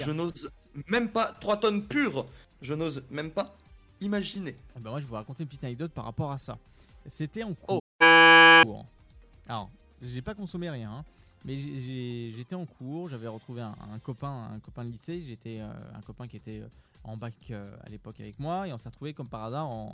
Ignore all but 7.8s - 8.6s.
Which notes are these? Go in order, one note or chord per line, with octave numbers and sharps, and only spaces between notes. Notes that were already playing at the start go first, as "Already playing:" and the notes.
E3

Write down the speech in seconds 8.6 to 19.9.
cours. Alors, j'ai pas consommé rien, hein, mais j'étais en cours, j'avais retrouvé un, copain, un copain de lycée, j'étais euh, un copain qui était euh, en bac euh, à l'époque avec moi et on s'est retrouvé comme par hasard en,